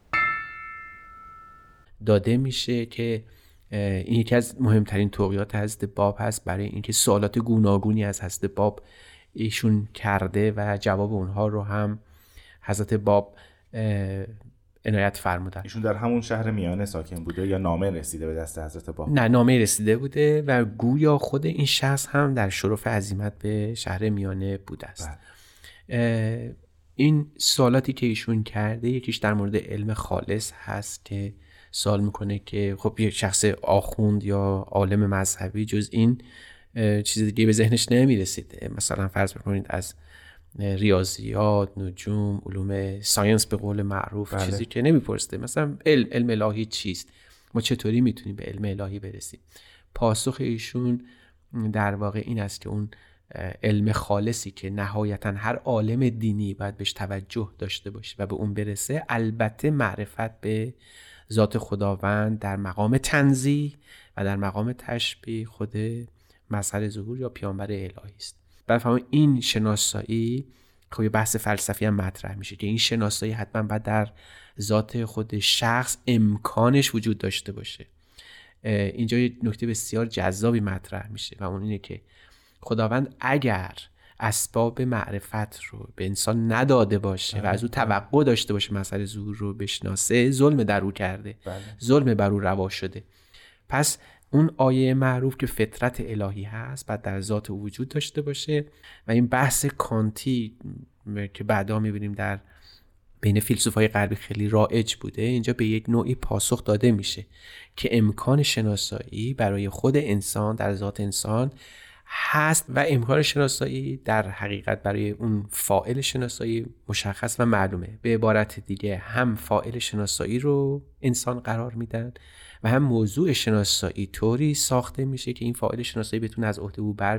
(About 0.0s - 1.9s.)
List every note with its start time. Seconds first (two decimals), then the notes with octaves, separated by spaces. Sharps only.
0.13 E6 A6 C7 C#7 E7